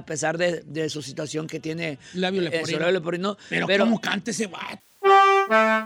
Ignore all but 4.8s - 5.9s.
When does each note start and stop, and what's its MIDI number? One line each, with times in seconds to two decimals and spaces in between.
5.05 5.40 67
5.50 5.76 57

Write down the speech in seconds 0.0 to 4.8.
pesar de, de su situación que tiene. Labio eh, su leporino. labio leporino. Pero, ¿cómo canta ese vato?